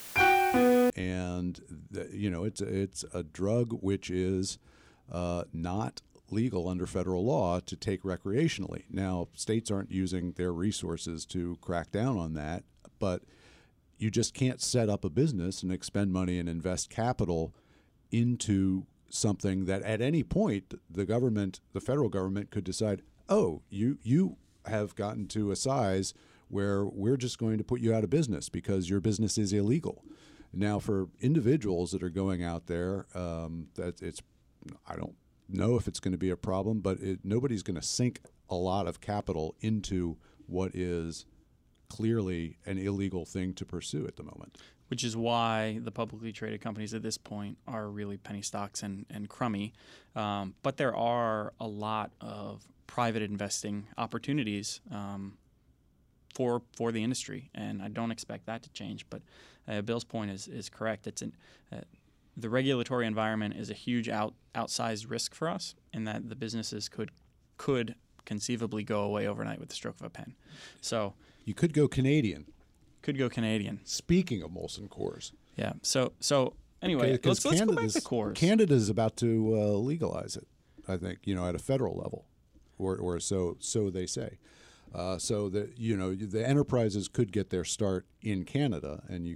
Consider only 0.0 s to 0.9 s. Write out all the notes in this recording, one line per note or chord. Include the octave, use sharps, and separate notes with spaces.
F#4 G5 D7
B3